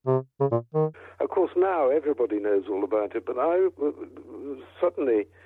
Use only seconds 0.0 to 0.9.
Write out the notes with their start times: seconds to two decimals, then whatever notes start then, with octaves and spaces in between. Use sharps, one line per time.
0.06 C3
0.40 C#3
0.52 A#2
0.74 D#3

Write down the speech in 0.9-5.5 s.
Of course, now everybody knows all about it, but I suddenly